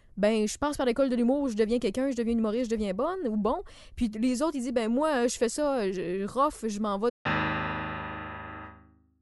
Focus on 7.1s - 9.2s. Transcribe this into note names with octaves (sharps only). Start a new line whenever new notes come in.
G#1 D#2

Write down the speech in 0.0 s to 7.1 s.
ben, je passe par l'école de l'humour, je deviens quelqu'un, je deviens humoriste, je deviens bonne ou bon. Puis les autres, ils disent, ben, moi, je fais ça, je rough, je m'en vais